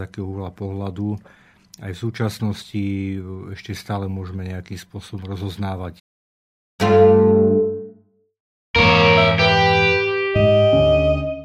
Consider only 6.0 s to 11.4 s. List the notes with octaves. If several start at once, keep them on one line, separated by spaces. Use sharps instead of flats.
G2 A3 F4
F2 G#2 E3 A#3 A#4 C#5
E5
G4 B4
G#2 D#5
D2 D3 C#4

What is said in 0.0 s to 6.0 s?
akého uhla pohľadu. Aj v súčasnosti e, ešte stále môžeme nejakým spôsobom rozoznávať